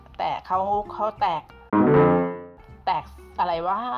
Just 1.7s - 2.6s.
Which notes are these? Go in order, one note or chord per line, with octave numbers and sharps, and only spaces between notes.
G#2
B2
D3
F2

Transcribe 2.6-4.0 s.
แตกอะไรว่า